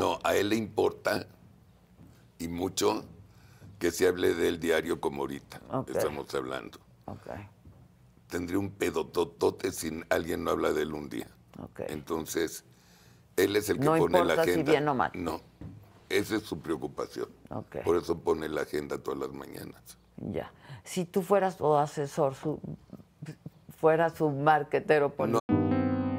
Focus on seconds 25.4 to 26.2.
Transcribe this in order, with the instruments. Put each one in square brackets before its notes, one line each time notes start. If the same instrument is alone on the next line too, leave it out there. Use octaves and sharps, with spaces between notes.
[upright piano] G2 D#3 G3 [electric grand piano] B3
[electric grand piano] C4